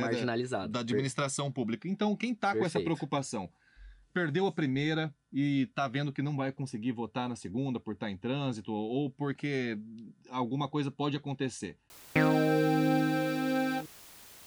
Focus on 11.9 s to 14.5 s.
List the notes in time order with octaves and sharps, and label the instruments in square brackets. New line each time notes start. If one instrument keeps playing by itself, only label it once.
[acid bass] D#3 [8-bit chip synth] C4 G5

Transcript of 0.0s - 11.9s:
Da- marginalizado. da administração pública. Então, quem tá com essa Perfeito. preocupação, perdeu a primeira e tá vendo que não vai conseguir votar na segunda por estar em trânsito ou porque alguma coisa pode acontecer.